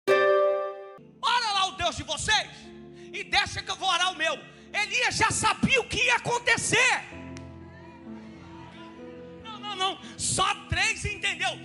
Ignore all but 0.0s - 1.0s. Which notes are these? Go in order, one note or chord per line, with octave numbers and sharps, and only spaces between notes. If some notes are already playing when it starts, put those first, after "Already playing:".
G4 C5 D5